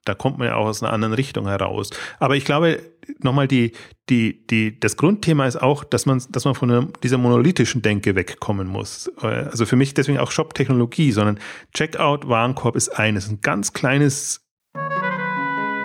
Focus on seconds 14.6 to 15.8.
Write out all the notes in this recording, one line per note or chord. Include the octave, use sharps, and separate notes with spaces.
D#2 C#5
C#5
F#3
B4
C5
D#2 B4
C#3
G#3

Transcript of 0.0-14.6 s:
Da kommt man ja auch aus einer anderen Richtung heraus. Aber ich glaube, nochmal die, die, die, das Grundthema ist auch, dass man, dass man von dieser monolithischen Denke wegkommen muss. Also für mich deswegen auch Shop-Technologie, sondern Checkout, Warenkorb ist eines, ein ganz kleines